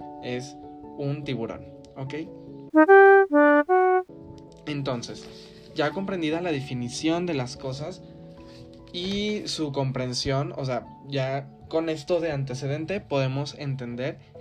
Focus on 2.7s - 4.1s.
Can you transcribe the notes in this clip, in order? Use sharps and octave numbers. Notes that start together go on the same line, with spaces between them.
D#4
G4
D4
F#4